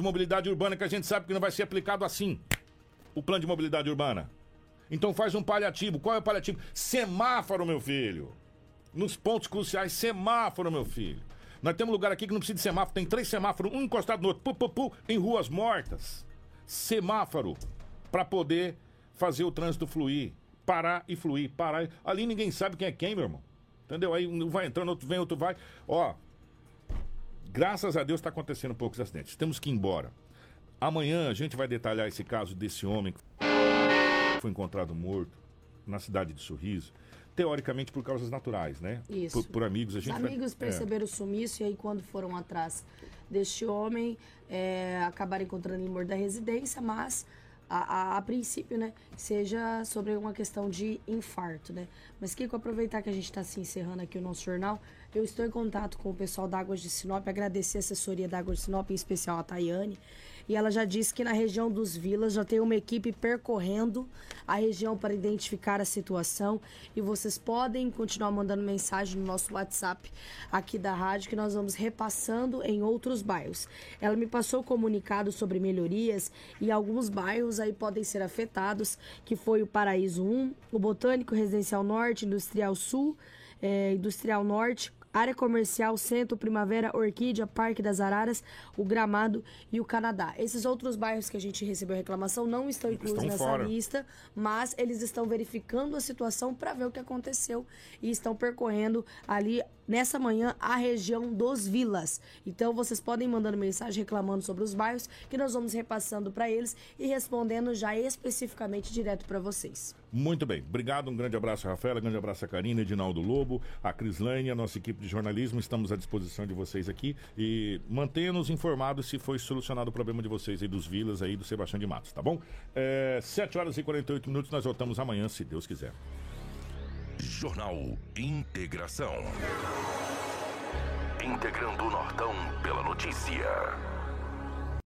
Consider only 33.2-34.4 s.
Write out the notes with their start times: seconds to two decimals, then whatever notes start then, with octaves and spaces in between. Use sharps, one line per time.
33.42 D#2 G#2 D4 G#4 C5
33.89 C3 F#3 F#4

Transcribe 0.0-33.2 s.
mobilidade urbana, que a gente sabe que não vai ser aplicado assim. O plano de mobilidade urbana. Então faz um paliativo. Qual é o paliativo? Semáforo, meu filho. Nos pontos cruciais, semáforo, meu filho. Nós temos um lugar aqui que não precisa de semáforo. Tem três semáforos, um encostado no outro, pu, pu, pu, em ruas mortas. Semáforo. Para poder fazer o trânsito fluir. Parar e fluir. Parar. Ali ninguém sabe quem é quem, meu irmão. Entendeu? Aí um vai entrando, outro vem, outro vai. Ó, graças a Deus está acontecendo poucos acidentes. Temos que ir embora. Amanhã a gente vai detalhar esse caso desse homem que